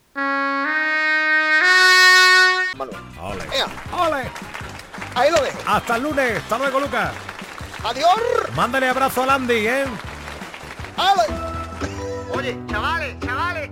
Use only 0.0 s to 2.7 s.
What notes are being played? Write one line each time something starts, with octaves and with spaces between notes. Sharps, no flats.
C#4
D#4
F#4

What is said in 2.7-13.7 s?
a Manuel. Ole. Venga, ¡Ole! ahí lo dejo. Hasta el lunes. Hasta luego, Lucas. Adiós. Mándale abrazo a Landy, ¿eh? Oye, chavales, chavales,